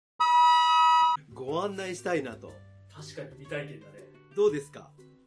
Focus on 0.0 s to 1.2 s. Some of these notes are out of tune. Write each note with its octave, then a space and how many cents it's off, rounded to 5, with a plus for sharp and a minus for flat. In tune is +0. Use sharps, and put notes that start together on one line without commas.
B5 -30 D#6 +40